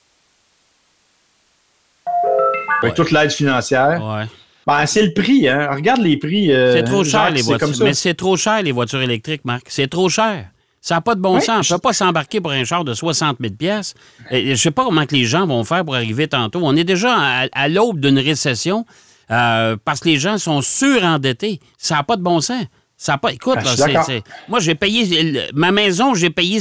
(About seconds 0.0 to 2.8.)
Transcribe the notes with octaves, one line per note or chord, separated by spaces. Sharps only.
F5
G#4 A#4 C5 E5
E6
C7 E7
A5 D6 F#6 G#6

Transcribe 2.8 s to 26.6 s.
avec toute l'aide financière. Ouais. Ben, c'est le prix, hein. Regarde les prix. euh, C'est trop cher, Jacques, les voitures. Mais c'est trop cher, les voitures électriques, Marc. C'est trop cher. Ça n'a pas de bon Oui, sens. On ne peut pas s'embarquer pour un char de 60 000 pièces. Je ne sais pas comment que les gens vont faire pour arriver tantôt. On est déjà à, à l'aube d'une récession euh, parce que les gens sont surendettés. Ça n'a pas de bon sens. Ça a pas, écoute, Ah, là, c'est- moi, j'ai payé le- ma maison, j'ai payé